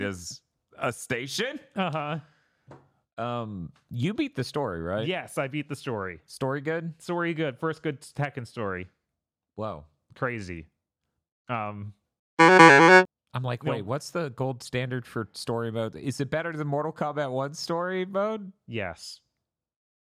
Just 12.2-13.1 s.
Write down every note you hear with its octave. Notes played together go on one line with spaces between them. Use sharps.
E3
F#3
E3
C#3
E3
F#3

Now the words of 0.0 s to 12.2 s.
is a station. Uh huh. Um, you beat the story, right? Yes, I beat the story. Story good. Story good. First good Tekken story. Whoa, crazy. Um,